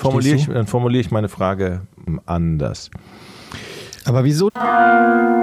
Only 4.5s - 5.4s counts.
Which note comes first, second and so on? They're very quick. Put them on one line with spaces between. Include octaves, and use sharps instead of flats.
B3 A#3 F4